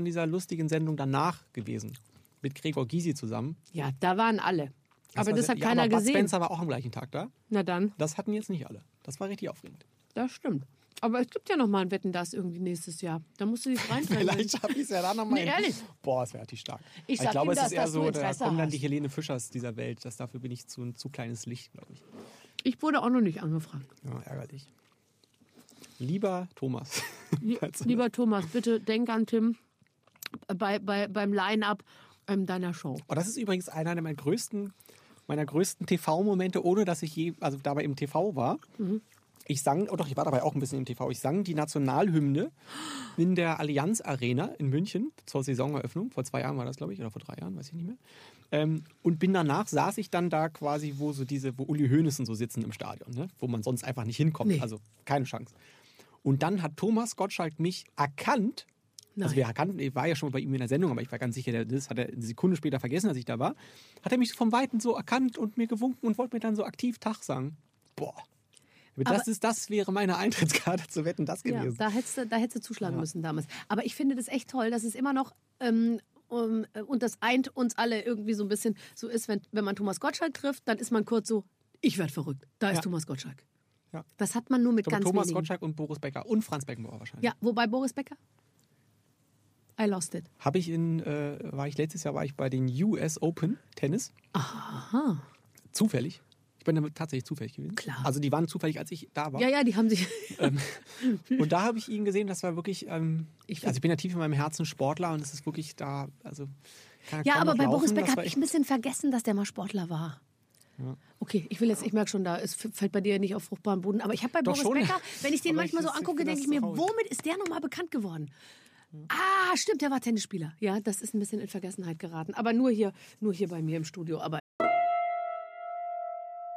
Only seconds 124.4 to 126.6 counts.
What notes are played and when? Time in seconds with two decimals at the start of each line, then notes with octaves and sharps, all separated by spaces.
124.60 E5 F5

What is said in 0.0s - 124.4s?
in dieser lustigen Sendung danach gewesen. Mit Gregor Gysi zusammen. Ja, da waren alle. aber war das hat ja, keiner aber Bud gesehen. Spencer war auch am gleichen Tag da. Na dann, Das hatten jetzt nicht alle. Das war richtig aufregend. das stimmt. Aber es gibt ja noch mal ein Wetten, das irgendwie nächstes Jahr. Da musst du dich reinfallen. Vielleicht schaffe ich es ja da nochmal. Nee, ehrlich. Boah, es wäre richtig stark. Ich Aber sag glaube, ihm es das, ist eher so, da kommen dann die Helene Fischers dieser Welt. Das, dafür bin ich zu ein zu kleines Licht, glaube ich. Ich wurde auch noch nicht angefragt. Ja, ärgerlich. Lieber Thomas. Lieber Thomas, bitte denk an Tim bei, bei, beim Line-Up ähm, deiner Show. Oh, das ist übrigens einer meiner größten, meiner größten TV-Momente, ohne dass ich je, also dabei im TV war. Ich sang, oh doch, ich war dabei auch ein bisschen im TV. Ich sang die Nationalhymne in der Allianz Arena in München zur Saisoneröffnung. Vor zwei Jahren war das, glaube ich, oder vor drei Jahren, weiß ich nicht mehr. Ähm, und bin danach, saß ich dann da quasi, wo so diese, wo Uli Hoeneßen so sitzen im Stadion, ne? wo man sonst einfach nicht hinkommt. Nee. Also keine Chance. Und dann hat Thomas Gottschalk mich erkannt. Also Nein. wir erkannten, ich war ja schon bei ihm in der Sendung, aber ich war ganz sicher, das hat er eine Sekunde später vergessen, als ich da war. Hat er mich vom Weiten so erkannt und mir gewunken und wollte mir dann so aktiv Tag sagen. Boah. Das, Aber- ist, das wäre meine Eintrittskarte zu wetten, das Ja, gewesen. da hättest du, da hättest du zuschlagen müssen damals. Aber ich finde das echt toll, dass es immer noch ähm, um, und das eint uns alle irgendwie so ein bisschen so ist, wenn, wenn man Thomas Gottschalk trifft, dann ist man kurz so, ich werd verrückt. Da ist Ja. Thomas Gottschalk. Ja. Das hat man nur mit ganz Thomas wenigen. Gottschalk und Boris Becker und Franz Beckenbauer wahrscheinlich. Ja, wobei Boris Becker? I lost it. Habe ich in, äh, war ich letztes Jahr war ich bei den US Open Tennis. Aha. Zufällig. Ich bin damit tatsächlich zufällig gewesen. Klar. Also die waren zufällig, als ich da war. Ja, ja, die haben sich. Ähm, und da habe ich ihn gesehen, das war wirklich, ähm, Ich also ich bin ja tief in meinem Herzen Sportler und es ist wirklich da, also kann Ja, aber bei laufen, Boris Becker habe ich ein bisschen vergessen, dass der mal Sportler war. Okay, ich will jetzt, ich merke schon, da es fällt bei dir nicht auf fruchtbaren Boden. Aber ich habe bei Doch Boris schon. Becker, wenn ich den Aber manchmal ich- so angucke, denke ich mir, womit ist der nochmal bekannt geworden? Ah, stimmt, der war Tennisspieler. Ja, das ist ein bisschen in Vergessenheit geraten. Aber nur hier, nur hier bei mir im Studio. Aber